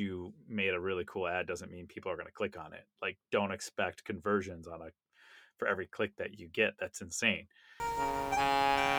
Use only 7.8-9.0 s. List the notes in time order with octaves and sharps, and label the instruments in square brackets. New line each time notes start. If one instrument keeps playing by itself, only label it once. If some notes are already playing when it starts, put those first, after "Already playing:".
Already playing: [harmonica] A#4
[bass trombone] C#3
[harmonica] G5
[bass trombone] C#3 [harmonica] G#5
[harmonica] G5